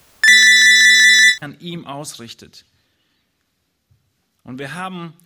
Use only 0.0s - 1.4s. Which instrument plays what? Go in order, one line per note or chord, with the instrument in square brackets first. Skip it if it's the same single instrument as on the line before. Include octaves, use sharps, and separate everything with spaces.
[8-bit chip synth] A6 B6